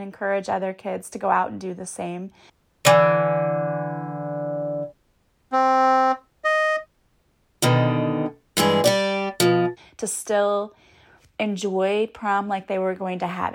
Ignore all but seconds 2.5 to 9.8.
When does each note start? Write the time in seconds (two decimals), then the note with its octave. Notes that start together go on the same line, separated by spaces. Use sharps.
2.85 D3 E3
5.52 C4
6.44 D#5
7.62 B2 D3 D#3
8.57 G2 E3 G#3 G#4
8.84 G3 G4 D5
9.40 B2 F3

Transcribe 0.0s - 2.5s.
encourage other kids to go out and do the same,